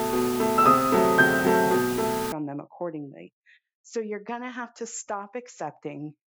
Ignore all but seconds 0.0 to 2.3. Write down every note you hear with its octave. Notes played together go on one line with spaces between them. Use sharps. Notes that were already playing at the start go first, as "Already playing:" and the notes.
Already playing: B2 A3
B2
A3
E6
C3 D#6
F#3 A3
C3 G6
F#3 A3
B2
A3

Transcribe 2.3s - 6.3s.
on them accordingly. So you're going to have to stop accepting